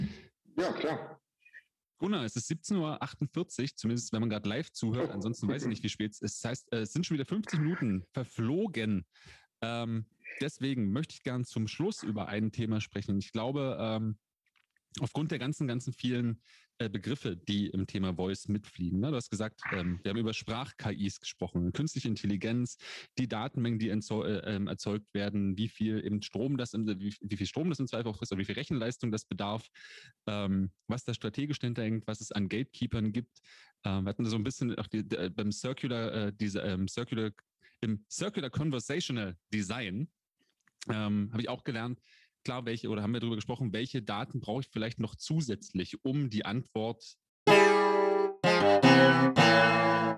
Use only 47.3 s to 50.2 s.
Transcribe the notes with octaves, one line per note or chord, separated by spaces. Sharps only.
G3 E4 G#4
F3 G#3
G2
C3 E3 B3
A2 E3 A#3